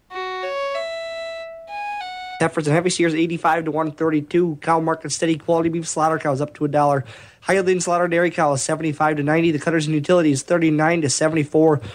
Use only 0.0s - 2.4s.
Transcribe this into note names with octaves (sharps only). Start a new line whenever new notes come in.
F#4
C#5
E5
G#5
F#5